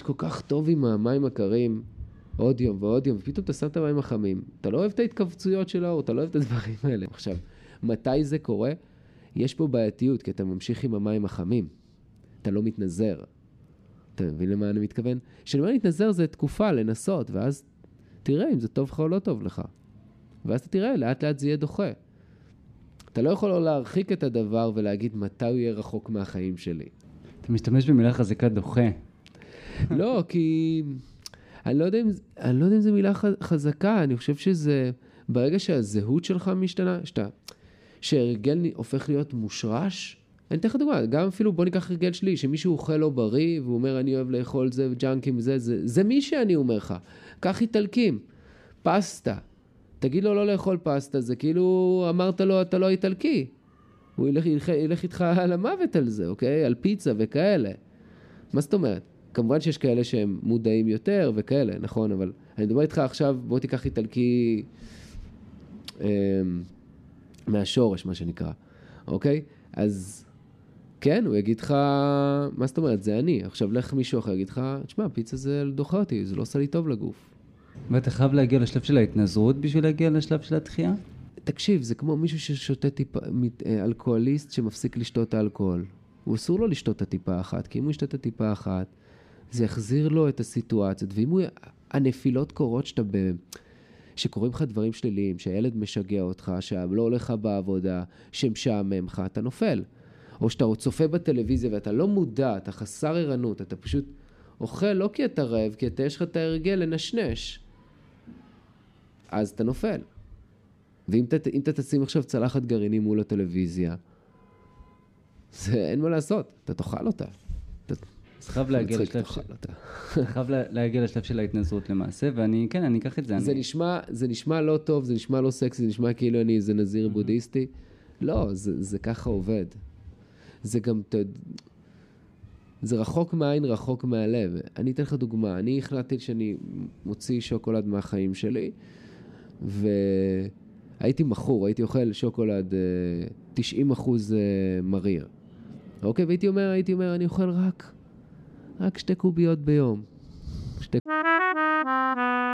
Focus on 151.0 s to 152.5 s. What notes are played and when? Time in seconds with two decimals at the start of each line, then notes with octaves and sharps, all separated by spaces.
151.08 D#4
151.24 E4
151.39 F#4
151.54 D#4
151.84 C4
152.15 B3